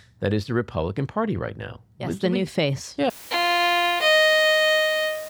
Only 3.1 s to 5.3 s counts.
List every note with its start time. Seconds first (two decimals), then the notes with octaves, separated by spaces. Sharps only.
3.31 F4
4.02 D#5